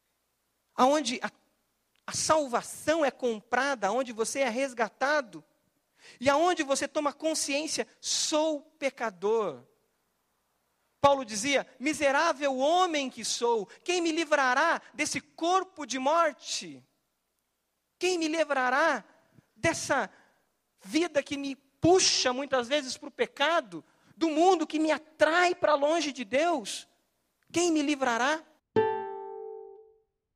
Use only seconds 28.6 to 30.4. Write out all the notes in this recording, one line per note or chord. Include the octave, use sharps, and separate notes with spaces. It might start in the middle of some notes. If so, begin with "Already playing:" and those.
G4 A4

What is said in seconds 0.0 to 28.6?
aonde a, a salvação é comprada, aonde você é resgatado. E aonde você toma consciência, sou pecador. Paulo dizia: miserável homem que sou, quem me livrará desse corpo de morte? Quem me livrará dessa vida que me puxa muitas vezes para o pecado, do mundo que me atrai para longe de Deus? Quem me livrará